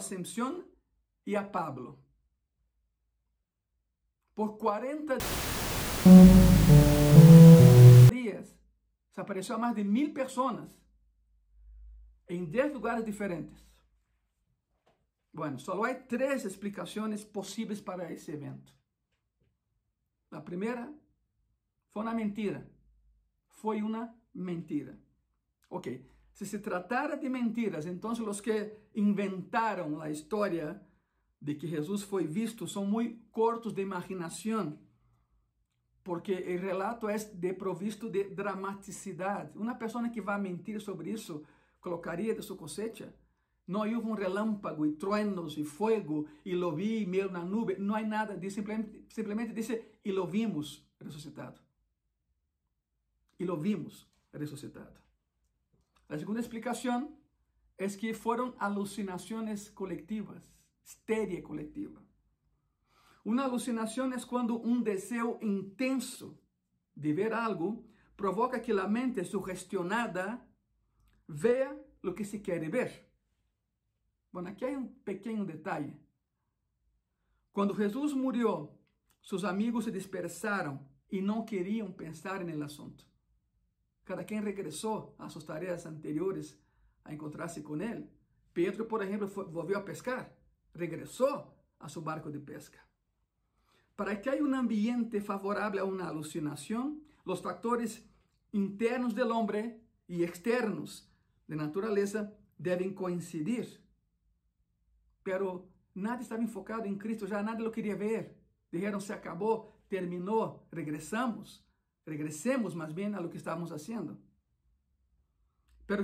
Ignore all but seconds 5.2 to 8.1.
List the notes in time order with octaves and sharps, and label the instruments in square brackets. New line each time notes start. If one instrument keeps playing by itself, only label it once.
[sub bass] F#3
G#1
D3
E3
B2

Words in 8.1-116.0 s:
dias, se apareceu a mais de mil pessoas em 10 lugares diferentes. Bueno, só há três explicações possíveis para esse evento. A primeira foi uma mentira. Foi uma mentira. Ok, se se tratara de mentiras, então os que inventaram a história de que Jesus foi visto são muito cortos de imaginação, porque o relato é deprovisto de dramaticidade. Uma pessoa que vai mentir sobre isso colocaria de sua cosecha não houve um relâmpago e truenos e fogo e lo vi meio na nuvem. Não há nada disso. Simplesmente, simplesmente disse e lo vimos ressuscitado. E lo vimos ressuscitado. A segunda explicação é que foram alucinações coletivas, histeria coletiva. Uma alucinação é quando um desejo intenso de ver algo provoca que a mente sugestionada veja o que se quer ver. Bom, aqui há um pequeno detalhe. Quando Jesus morreu, seus amigos se dispersaram e não queriam pensar no assunto. Cada quem regressou a suas tarefas anteriores a encontrar-se com ele. Pedro, por exemplo, foi, volviu a pescar, regressou a seu barco de pesca. Para que haya um ambiente favorável a uma alucinação, os fatores internos do homem e externos de natureza devem coincidir pero nada estava enfocado em Cristo, já nada lo queria ver. Dijeron, se acabou, terminou, regressamos, regressemos mais bem a lo que estávamos fazendo. Pero